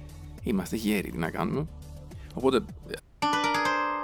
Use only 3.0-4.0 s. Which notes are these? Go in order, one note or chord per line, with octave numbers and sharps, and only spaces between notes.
D4
B4
A#4
G#4
C5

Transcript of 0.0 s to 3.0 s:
Είμαστε γέροι, τι να κάνουμε. Οπότε,